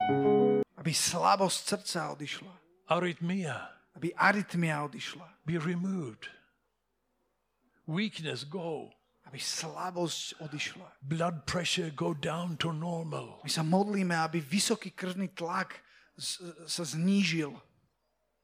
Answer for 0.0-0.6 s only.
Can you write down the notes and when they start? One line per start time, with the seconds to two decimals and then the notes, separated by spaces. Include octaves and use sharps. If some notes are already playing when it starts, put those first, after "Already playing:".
Already playing: F#5
0.09 C#3
0.24 G#3
0.39 B3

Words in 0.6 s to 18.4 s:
aby slabosť srdca odišla, Arrhythmia, aby arytmia odišla, be removed. Weakness, go. Aby slabosť odišla. Blood pressure, go down to normal. My sa modlíme, aby vysoký krvný tlak z, sa znížil,